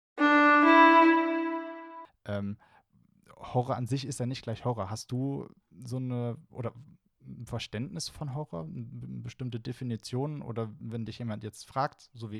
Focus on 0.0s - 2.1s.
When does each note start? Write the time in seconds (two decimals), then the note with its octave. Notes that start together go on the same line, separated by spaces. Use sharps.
0.19 D4
0.65 E4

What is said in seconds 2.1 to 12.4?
Ähm, Horror an sich ist ja nicht gleich Horror. Hast du so eine oder ein Verständnis von Horror, eine bestimmte Definition oder wenn dich jemand jetzt fragt, so wie